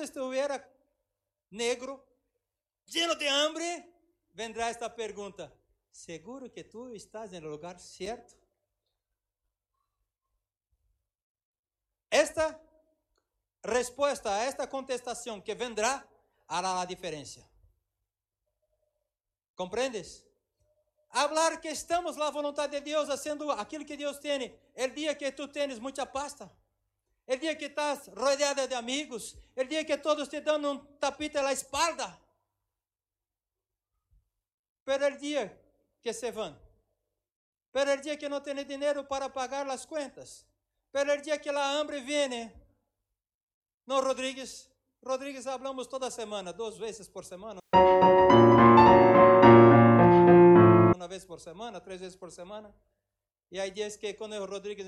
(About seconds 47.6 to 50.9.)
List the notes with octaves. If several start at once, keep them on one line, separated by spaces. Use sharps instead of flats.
F#3 A#5
F#3 A#5
A#5
A#2 B5
B5
A#2 C6
A5
F#3 A#5
F#3 C6
A#2 A#5
A#2
F3
F3
A2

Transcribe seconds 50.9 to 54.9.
uma vez por semana, três vezes por semana. E aí diz que quando o Rodrigues